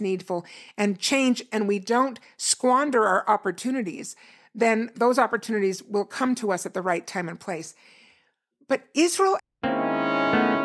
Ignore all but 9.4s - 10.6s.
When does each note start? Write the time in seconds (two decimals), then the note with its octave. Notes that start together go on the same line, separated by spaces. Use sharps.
9.63 D#3 G#3 A#3 C4 C#4 E4
10.33 A3 B3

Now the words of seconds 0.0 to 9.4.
needful and change and we don't squander our opportunities, then those opportunities will come to us at the right time and place. But Israel